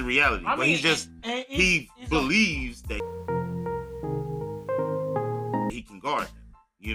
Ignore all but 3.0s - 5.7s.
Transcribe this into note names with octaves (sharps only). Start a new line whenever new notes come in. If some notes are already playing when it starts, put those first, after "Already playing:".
Already playing: F2 A#4
C3 F3 A#4
C2 A#4
C3 D#3 G#4
G#2 A#4
C5
D#3 C4 A#4
A#2 G#4
G#3 C4 D#4 A#5